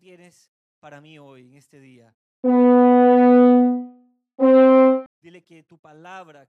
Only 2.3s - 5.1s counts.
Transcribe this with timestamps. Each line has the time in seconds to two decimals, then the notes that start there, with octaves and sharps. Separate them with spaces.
2.45 B3
4.40 C4